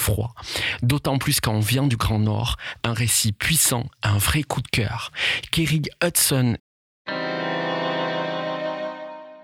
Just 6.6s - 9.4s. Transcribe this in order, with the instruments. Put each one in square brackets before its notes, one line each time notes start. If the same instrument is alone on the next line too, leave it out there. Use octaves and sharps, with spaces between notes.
[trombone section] C#3 E3 [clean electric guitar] G3 [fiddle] C4 F#4 [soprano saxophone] D#4